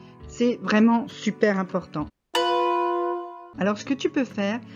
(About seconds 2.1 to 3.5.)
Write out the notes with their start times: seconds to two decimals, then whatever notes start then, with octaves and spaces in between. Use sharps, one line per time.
2.35 F4 B4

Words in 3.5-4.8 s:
Alors ce que tu peux faire,